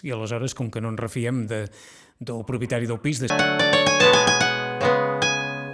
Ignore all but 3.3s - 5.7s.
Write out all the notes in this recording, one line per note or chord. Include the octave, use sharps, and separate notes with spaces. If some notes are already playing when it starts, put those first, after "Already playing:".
Already playing: D3 F#3 A3 G#5
F#5
D5
C#5
G#5
B2 G#3 B3 A5
G#5
G#5
F#5
C#3 G#3 B3
G#5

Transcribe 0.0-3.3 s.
i aleshores, com que no ens refiem de, del propietari del pis, de